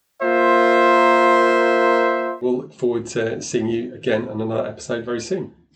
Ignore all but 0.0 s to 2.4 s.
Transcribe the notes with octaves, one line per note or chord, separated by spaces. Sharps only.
A#3 F4 A#4 C5 E5